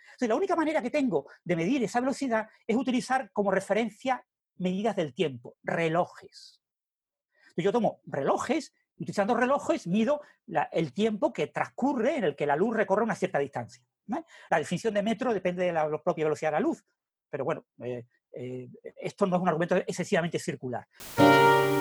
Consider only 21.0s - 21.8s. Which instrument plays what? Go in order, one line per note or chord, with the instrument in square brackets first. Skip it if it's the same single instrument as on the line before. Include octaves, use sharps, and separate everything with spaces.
[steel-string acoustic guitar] C#3 D4 G4 [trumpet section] A#4